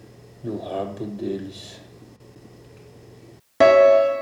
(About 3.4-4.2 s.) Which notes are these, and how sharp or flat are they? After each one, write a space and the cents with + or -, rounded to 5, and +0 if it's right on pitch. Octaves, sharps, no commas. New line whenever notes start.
C#5 +0 E5 -5